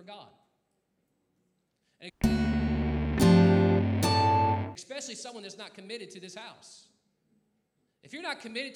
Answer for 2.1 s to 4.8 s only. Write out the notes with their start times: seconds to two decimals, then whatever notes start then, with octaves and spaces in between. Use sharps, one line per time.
2.24 D2 A3 A#3 F#4
3.20 G2 F3 A3 C4 D4 G4
4.03 A2 D5 A5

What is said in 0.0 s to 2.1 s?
God. And